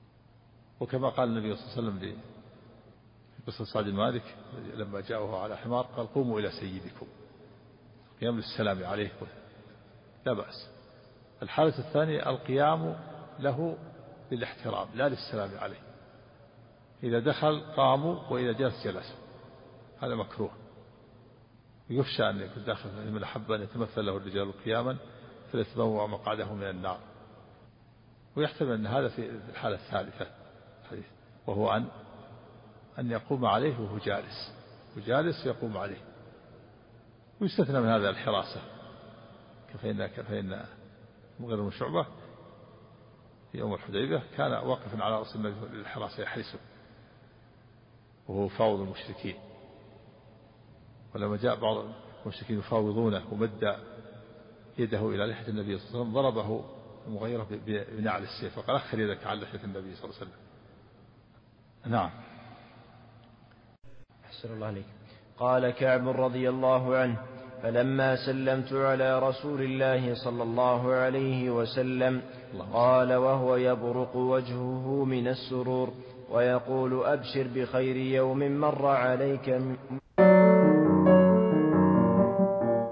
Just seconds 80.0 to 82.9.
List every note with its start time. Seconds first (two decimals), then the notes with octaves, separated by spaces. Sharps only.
80.18 F#3 D5
80.41 A3
80.63 D#3
80.85 F#2
81.06 F#3 C#5
81.29 A3
81.51 D#3
81.72 F#2
81.95 A#2
82.17 G3
82.39 G3
82.61 A#2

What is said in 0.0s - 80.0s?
وكما قال النبي صلى الله عليه وسلم قصة سعد بن مالك لما جاءه على حمار قال قوموا إلى سيدكم. قيام للسلام عليه لا بأس. الحالة الثانية القيام له للاحترام لا للسلام عليه. إذا دخل قاموا وإذا جلس جلسوا هذا مكروه. يخشى أن يكون داخل من أحب أن يتمثل له الرجال قياما فليتبوأ مقعده من النار. ويحتمل أن هذا في الحالة الثالثة الحديث وهو أن أن يقوم عليه وهو جالس. وجالس يقوم عليه. ويستثنى من هذا الحراسة. فإن فإن مغير بن شعبة. في يوم الحديبية كان واقفا على رأس النبي للحراسة يحرسه. وهو فاوض المشركين. ولما جاء بعض المشركين يفاوضونه ومد يده إلى لحية النبي صلى الله عليه وسلم ضربه المغيرة بنعل السيف فقال أخر يدك عن لحية النبي صلى الله عليه وسلم. نعم. أحسن الله عليك. قال كعب رضي الله عنه فلما سلمت على رسول الله صلى الله عليه وسلم قال وهو يبرق وجهه من السرور ويقول أبشر بخير يوم مر عليك